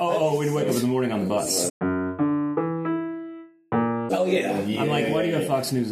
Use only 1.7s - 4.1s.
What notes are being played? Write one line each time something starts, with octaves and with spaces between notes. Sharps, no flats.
F#2
D3
E3
E4
A#2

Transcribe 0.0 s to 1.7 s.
Oh, oh, when you wake up in the morning on the bus.